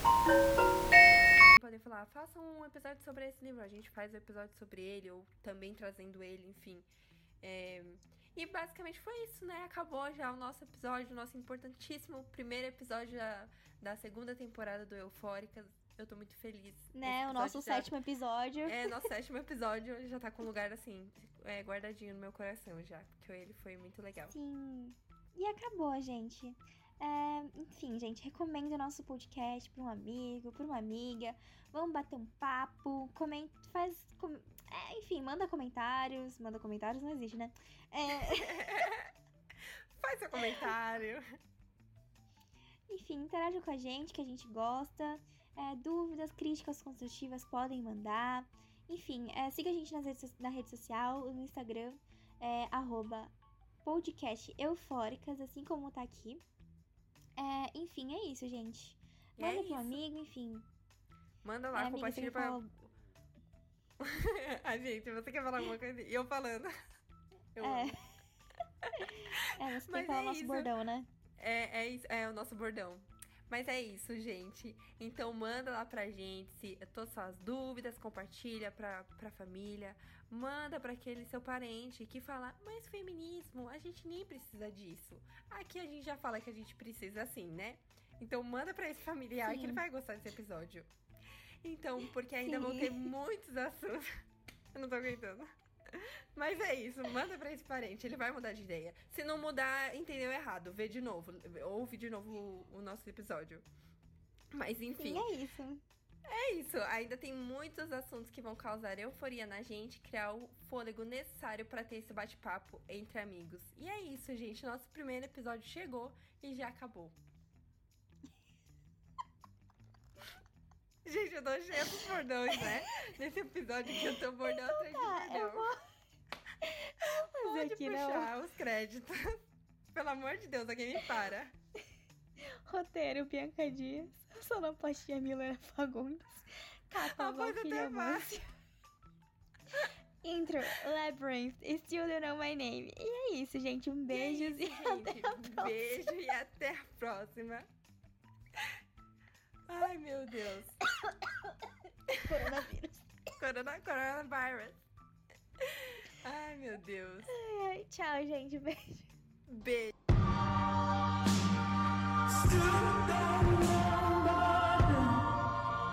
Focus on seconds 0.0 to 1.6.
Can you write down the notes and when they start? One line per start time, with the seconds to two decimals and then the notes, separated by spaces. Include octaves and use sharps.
0.05 A#5 C6
0.26 E4 C#5
0.58 F#4 B4 A#5
0.92 F5 A#6 C#7 E7
1.38 C#6 C#7